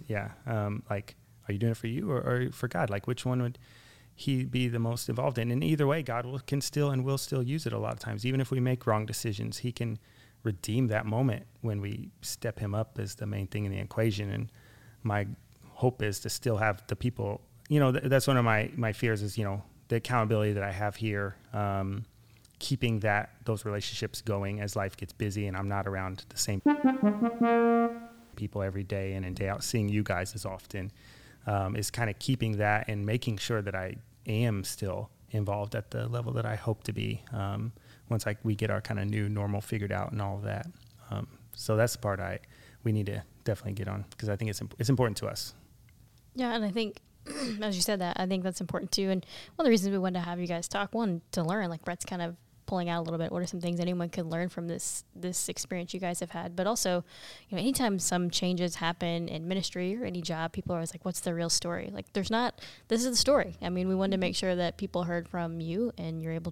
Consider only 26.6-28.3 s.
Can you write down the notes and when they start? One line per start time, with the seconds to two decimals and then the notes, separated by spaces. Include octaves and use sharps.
26.66 D4
26.84 C4
27.03 G#3
27.22 A#3
27.41 A#3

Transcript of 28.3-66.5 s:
people every day in and day out, seeing you guys as often, um, is kind of keeping that and making sure that I am still involved at the level that I hope to be um, once I, we get our kind of new normal figured out and all of that. Um, so that's the part I we need to definitely get on because I think it's imp- it's important to us. Yeah, and I think as you said that, I think that's important too. And one of the reasons we wanted to have you guys talk, one to learn, like Brett's kind of pulling out a little bit. What are some things anyone could learn from this this experience you guys have had? But also, you know, anytime some changes happen in ministry or any job, people are always like, "What's the real story?" Like, there's not. This is the story. I mean, we wanted to make sure that people heard from you and you're able